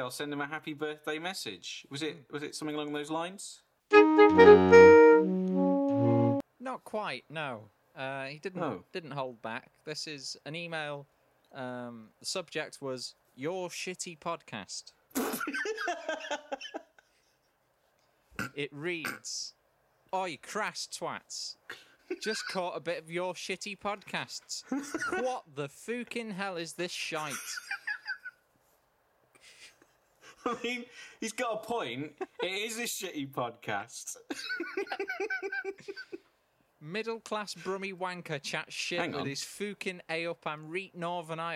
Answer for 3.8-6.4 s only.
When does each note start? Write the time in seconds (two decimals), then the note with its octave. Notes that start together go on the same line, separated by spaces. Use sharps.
3.92 D#4 G#4
4.19 G#4
4.32 F#2
4.39 A#4
4.46 G#4
4.73 D#4 A#4
5.13 F#3
5.53 C#4
5.92 A#2